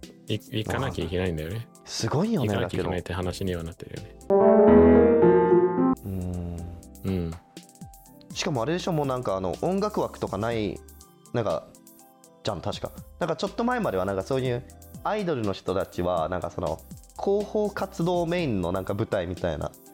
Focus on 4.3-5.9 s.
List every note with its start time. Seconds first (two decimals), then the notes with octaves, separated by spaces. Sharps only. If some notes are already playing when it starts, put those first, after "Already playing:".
Already playing: G3
4.40 A3
4.54 G#3
4.67 E2
4.95 A#3
5.22 F3
5.51 F3
5.77 C4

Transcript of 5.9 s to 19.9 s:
うんうん。しかもあれでしょ？もうなんかあの音楽枠とかないなんかじゃん確かなんかちょっと前まではなんかそういうアイドルの人たちはなんかその広報活動メインのなんか舞台みたいな